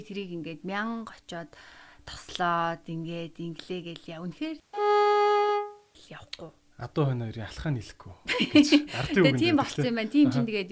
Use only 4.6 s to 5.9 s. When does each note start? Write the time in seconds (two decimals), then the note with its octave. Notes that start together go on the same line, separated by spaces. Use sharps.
4.78 G#4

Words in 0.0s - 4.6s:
тэрийг ингээд мянга очоод тослоод ингээд инглээгээл яа үнэхээр